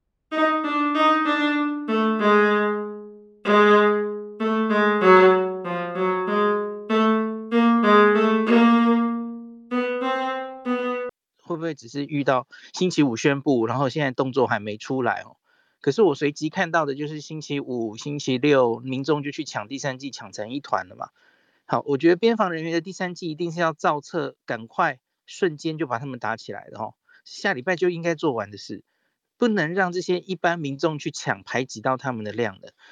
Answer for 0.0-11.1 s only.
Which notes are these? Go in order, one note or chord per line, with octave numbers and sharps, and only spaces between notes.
D#4
D4
D#4
D4
A3
G#3
G#3
A3
G#3
F#3
F3
F#3
G#3
A3
A#3
G#3
A3
A#3
B3
C4
B3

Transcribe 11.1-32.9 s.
会不会只是遇到星期五宣布，然后现在动作还没出来哦？可是我随即看到的就是星期五、星期六，民众就去抢第三季，抢成一团了嘛。好，我觉得边防人员的第三季一定是要造册，赶快瞬间就把他们打起来的哦。下礼拜就应该做完的事，不能让这些一般民众去抢，排挤到他们的量的。